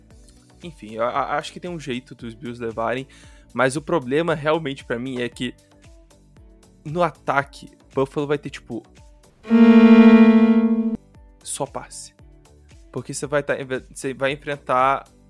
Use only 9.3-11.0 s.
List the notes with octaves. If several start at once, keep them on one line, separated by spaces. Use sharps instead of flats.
A3 A#3